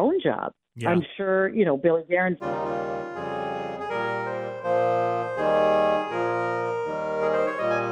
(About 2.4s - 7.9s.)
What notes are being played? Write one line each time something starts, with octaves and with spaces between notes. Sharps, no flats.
D#2 C#3 G3 F4
D#4
F4
F2 C#3 G3 G#4
G#4
A#2 G3 A#4
C5
A#2 F3 C5
D#2 D#3 G3 G#4
A#2 F3 A#4
D#2 D#3 G3
G#4
C5
C#5
A#2 G3 D#5
G#5